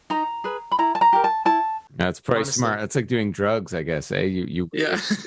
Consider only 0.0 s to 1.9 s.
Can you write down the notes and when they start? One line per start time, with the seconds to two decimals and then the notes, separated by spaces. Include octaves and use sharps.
0.10 D#4 A#5
0.44 G#4 B4
0.72 B5
0.79 E4 A#5
0.95 A5
1.01 A#5
1.13 G4 A#4
1.24 A5
1.45 E4 A5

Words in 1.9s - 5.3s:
That's pretty Honestly. smart. That's like doing drugs, I guess. Eh? You you Yeah.